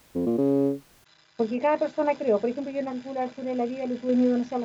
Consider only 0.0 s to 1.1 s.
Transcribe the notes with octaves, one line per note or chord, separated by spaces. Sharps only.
F2
A#2
C#3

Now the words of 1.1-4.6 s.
Porque cada persona creó. Por ejemplo, yo en alguna altura de la vida le tuve miedo no a la